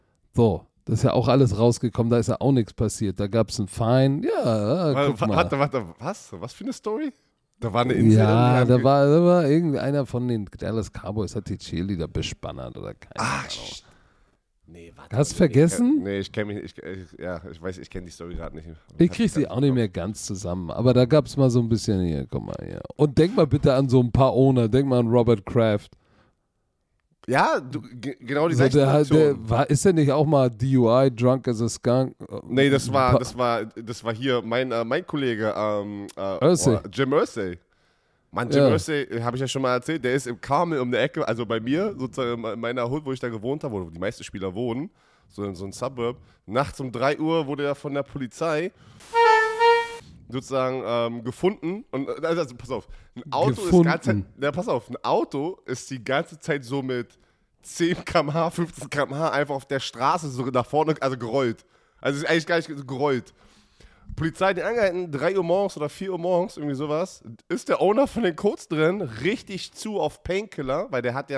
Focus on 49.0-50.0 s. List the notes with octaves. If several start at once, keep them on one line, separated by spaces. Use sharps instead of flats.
A#4
A4
A#4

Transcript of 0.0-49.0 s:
so. Das ist ja auch alles rausgekommen, da ist ja auch nichts passiert. Da gab es einen Fein. Ja, guck mal. warte, warte, was? Was für eine Story? Da war eine Insel. Ja, da war, da war irgendeiner von den Dallas Cowboys hat die Cheerleader bespannert oder keine Ach, Ahnung. nee, warte. Hast Ich- vergessen? Nee, ich kenne mich nicht, ich, ich, ja, ich weiß, ich kenne die Story gerade nicht. Ich krieg sie auch nicht mehr ganz zusammen, aber da gab es mal so ein bisschen hier, guck mal hier. Und denk mal bitte an so ein paar Owner, denk mal an Robert Kraft. Ja, du, ge- genau die gleiche der, Aktion. der, war, ist der nicht auch mal DUI, drunk as a skunk? Nee, das war, das war, das war hier mein, äh, mein Kollege ähm, äh, Irsay. oh, Jim Irsay. Mann, Jim Ja. Irsay, habe ich ja schon mal erzählt, der ist im Carmel um der Ecke, also bei mir, sozusagen in meiner Hood, wo ich da gewohnt habe, wo die meisten Spieler wohnen, so in so einem Suburb. Nachts um 3 Uhr wurde er von der Polizei